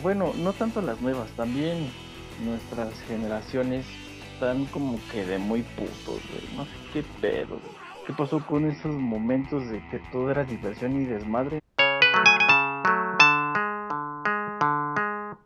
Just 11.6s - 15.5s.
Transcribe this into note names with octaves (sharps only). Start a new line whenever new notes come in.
C#3 C#5
B4
F#3 A3
G#5
G#5
C#3 A5
F#3 A3
D3 A5
G#3
D3
G#3
D3
G#3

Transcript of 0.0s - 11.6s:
Bueno, no tanto las nuevas, también nuestras generaciones están como que de muy putos, güey. No sé qué pedo, güey. ¿Qué pasó con esos momentos de que todo era diversión y desmadre?